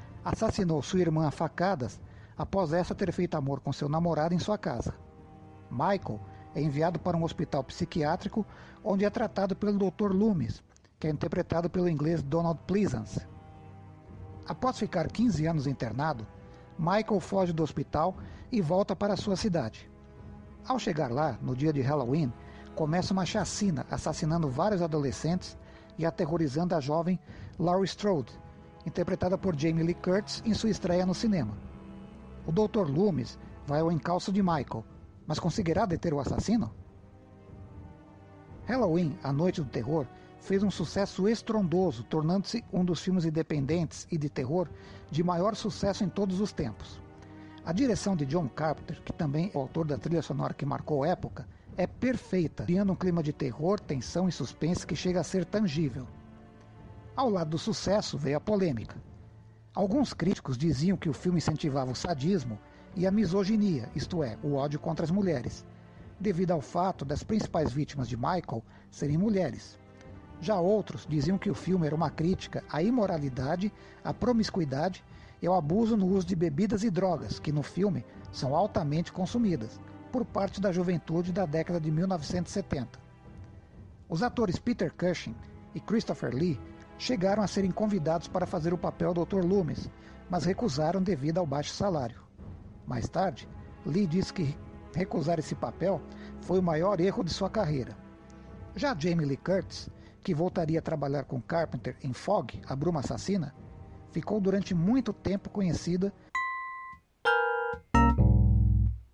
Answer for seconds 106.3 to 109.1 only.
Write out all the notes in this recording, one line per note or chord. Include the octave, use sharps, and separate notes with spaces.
C6 B6
A#4 B4 G#5 B5 F6 G6
C2 A#3 C#4 A#5 E6
B1 G#2